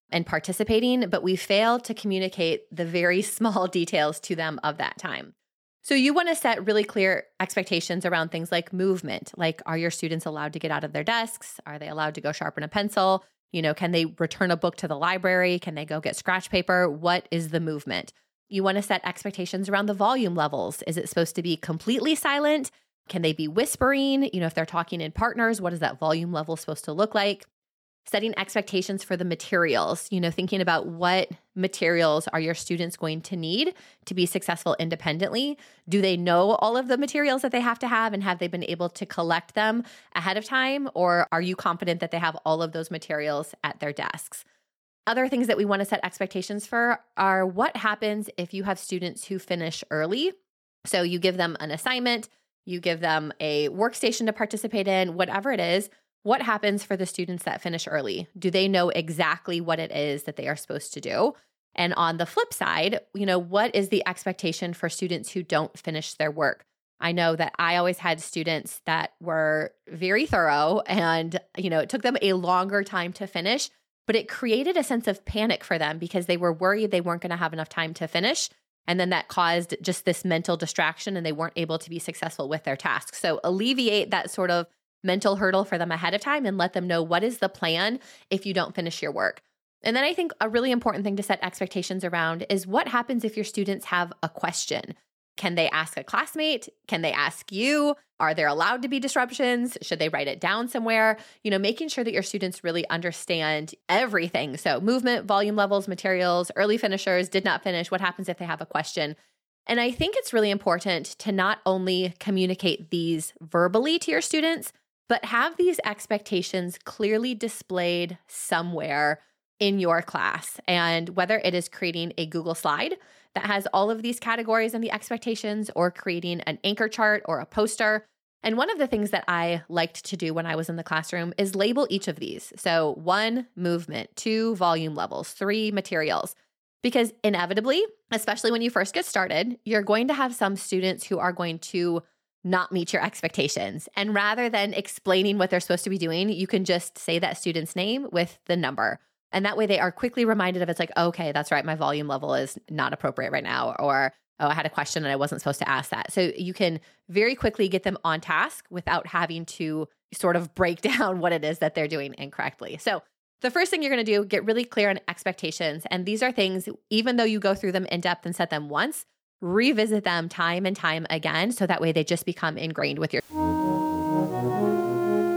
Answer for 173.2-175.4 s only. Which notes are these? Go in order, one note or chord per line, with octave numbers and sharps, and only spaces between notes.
F2 D#4
D#3 F#3
F2
D#3 F#3
B2 F#4
F#4
G#3
F4
B2
G#3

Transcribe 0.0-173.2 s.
and participating, but we fail to communicate the very small details to them of that time. So you want to set really clear expectations around things like movement, like are your students allowed to get out of their desks? Are they allowed to go sharpen a pencil? You know, can they return a book to the library? Can they go get scratch paper? What is the movement? You want to set expectations around the volume levels. Is it supposed to be completely silent? Can they be whispering? You know, if they're talking in partners, what is that volume level supposed to look like? setting expectations for the materials, you know, thinking about what materials are your students going to need to be successful independently? Do they know all of the materials that they have to have and have they been able to collect them ahead of time? Or are you confident that they have all of those materials at their desks? Other things that we want to set expectations for are what happens if you have students who finish early. So you give them an assignment, you give them a workstation to participate in, whatever it is what happens for the students that finish early? Do they know exactly what it is that they are supposed to do? And on the flip side, you know, what is the expectation for students who don't finish their work? I know that I always had students that were very thorough and, you know, it took them a longer time to finish, but it created a sense of panic for them because they were worried they weren't going to have enough time to finish. And then that caused just this mental distraction and they weren't able to be successful with their tasks. So alleviate that sort of mental hurdle for them ahead of time and let them know what is the plan if you don't finish your work. And then I think a really important thing to set expectations around is what happens if your students have a question? Can they ask a classmate? Can they ask you? Are there allowed to be disruptions? Should they write it down somewhere? You know, making sure that your students really understand everything. So, movement, volume levels, materials, early finishers, did not finish. What happens if they have a question? And I think it's really important to not only communicate these verbally to your students, but have these expectations clearly displayed somewhere in your class. And whether it is creating a Google slide that has all of these categories and the expectations, or creating an anchor chart or a poster. And one of the things that I liked to do when I was in the classroom is label each of these. So, one, movement, two, volume levels, three, materials. Because inevitably, especially when you first get started, you're going to have some students who are going to not meet your expectations. And rather than explaining what they're supposed to be doing, you can just say that student's name with the number. And that way they are quickly reminded of it's like, okay, that's right, my volume level is not appropriate right now. Or, oh, I had a question and I wasn't supposed to ask that. So you can very quickly get them on task without having to sort of break down what it is that they're doing incorrectly. So the first thing you're going to do, get really clear on expectations. And these are things, even though you go through them in depth and set them once, revisit them time and time again so that way they just become ingrained with your